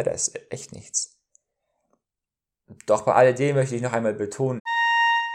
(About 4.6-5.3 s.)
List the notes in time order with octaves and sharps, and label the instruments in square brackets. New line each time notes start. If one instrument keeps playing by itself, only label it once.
[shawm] A#5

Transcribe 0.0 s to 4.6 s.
das echt nichts. Doch bei alledem möchte ich noch einmal betonen,